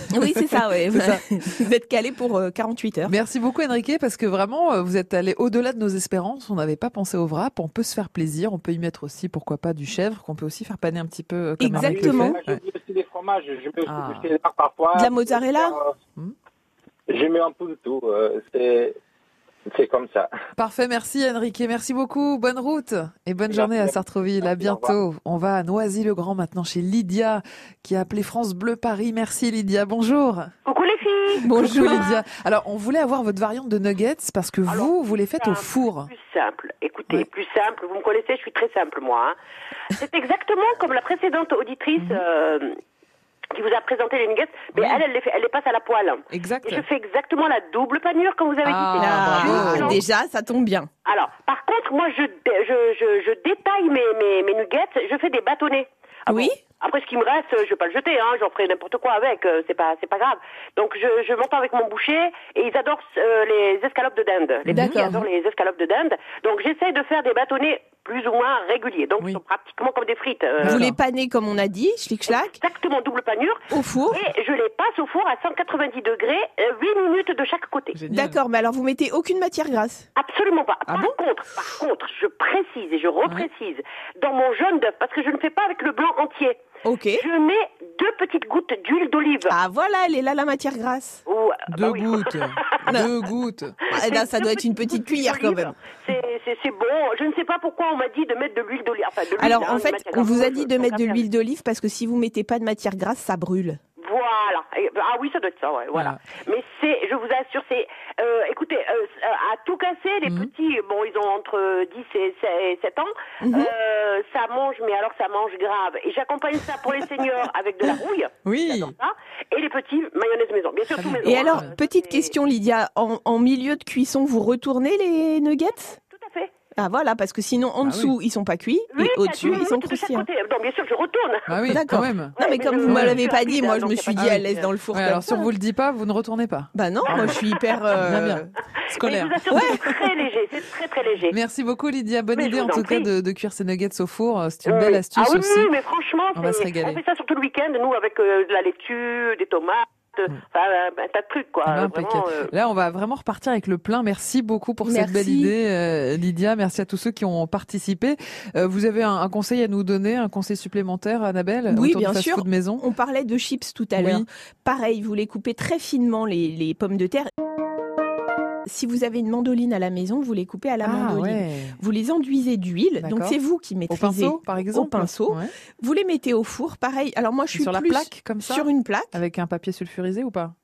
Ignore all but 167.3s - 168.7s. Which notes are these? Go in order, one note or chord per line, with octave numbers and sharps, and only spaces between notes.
D#4
D#4
A#4
D#4 D#5
A#4
F5
D#4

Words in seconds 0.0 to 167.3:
Oui, c'est ça, ouais. C'est ça. Vous êtes calé pour euh, 48 heures. Merci beaucoup Enrique parce que vraiment euh, vous êtes allé au-delà de nos espérances. On n'avait pas pensé au wrap. On peut se faire plaisir. On peut y mettre aussi pourquoi pas du chèvre qu'on peut aussi faire paner un petit peu euh, comme Exactement. Je mets aussi des fromages. Je mets aussi Ah. du cheddar parfois. De la mozzarella Euh, Je mets un peu de tout. euh, c'est, c'est comme ça. Parfait, merci Enrique, merci beaucoup, bonne route et bonne journée à Sartreville, à bientôt. On va à Noisy-le-Grand maintenant chez Lydia qui a appelé France Bleu Paris. Merci Lydia, bonjour. Coucou les filles Bonjour Lydia. Alors on voulait avoir votre variante de nuggets parce que vous, vous les faites au four. Plus simple. Écoutez, plus simple. Vous me connaissez, je suis très simple, moi. hein. C'est exactement comme la précédente auditrice Mhm. euh, qui vous a présenté les nuggets, mais elle, elle les, fait, elle les passe à la poêle. Exact. Et je fais exactement la double panure, comme vous avez dit. Ah, déjà, ça tombe bien. Alors, par contre, moi, je, je, je, je détaille mes, mes, mes nuggets, je fais des bâtonnets. Ah oui. bon Après, ce qui me reste, je vais pas le jeter, hein, j'en ferai n'importe quoi avec, euh, c'est pas, c'est pas grave. Donc, je, je monte avec mon boucher et ils adorent euh, les escalopes de dinde. Les petits D'accord. adorent les escalopes de dinde. Donc, j'essaye de faire des bâtonnets plus ou moins réguliers. Donc, ils sont pratiquement comme des frites. euh, Vous les panez comme on a dit, schlick schlack Exactement, double panure. Au four. Et je les passe au four à 190 degrés, euh, 8 minutes de chaque côté. D'accord, mais alors vous mettez aucune matière grasse Absolument pas. Ah par contre, par contre, je précise et je reprécise dans mon jaune d'œuf parce que je ne fais pas avec le blanc entier. Ok. Je mets deux petites gouttes d'huile d'olive. Ah voilà, elle est là la matière grasse. Ou, Deux gouttes. Deux gouttes. Ah, là, ça doit être une petite cuillère quand même. C'est c'est- c'est bon. Je ne sais pas pourquoi on m'a dit de mettre de l'huile d'olive. Enfin, Alors hein, en fait, on vous a dit de mettre de l'huile d'olive parce que si vous mettez pas de matière grasse, ça brûle. Voilà. Et- Ah oui, ça doit être ça, ouais, voilà. Mais c'est, je vous assure, c'est, euh, écoutez, euh, à tout casser, les Mhm. petits, bon, ils ont entre 10 et 7 ans, Mhm. euh, ça mange, mais alors ça mange grave. Et j'accompagne ça pour les seniors avec de la rouille. Oui. Ça. Et les petits, mayonnaise maison. Bien sûr, tout maison. Et hein. alors, petite question Lydia, en, en milieu de cuisson, vous retournez les nuggets? Ah voilà, parce que sinon en Ah dessous ils sont pas cuits Oui, et au-dessus oui, ils sont croustillants. Donc, bien sûr, je retourne. Ah oui, D'accord. quand même. Non mais comme vous Ouais. me l'avez pas dit, moi je me suis dit à l'aise dans le four. Alors si on vous le dit pas, vous ne retournez pas. Bah non, moi je suis hyper. euh, Scolaire. c'est très léger, c'est très très léger. Merci beaucoup Lydia. Bonne idée en tout cas de, cuire ces nuggets au four. C'est une Oui, belle astuce ah oui, aussi. oui, mais franchement, On va c'est- se régaler. on fait ça surtout le week-end, nous, avec euh, de la laitue, des tomates, enfin, euh, un tas de trucs, quoi. Ah bah, Vraiment, euh, Là, on va vraiment repartir avec le plein. Merci beaucoup pour cette belle idée, euh, Lydia. Merci à tous ceux qui ont participé. Euh, vous avez un, un conseil à nous donner, un conseil supplémentaire, Annabelle, Oui, autour bien sûr. maison? On parlait de chips tout à Oui. l'heure. Pareil, vous les coupez très finement les, les pommes de terre.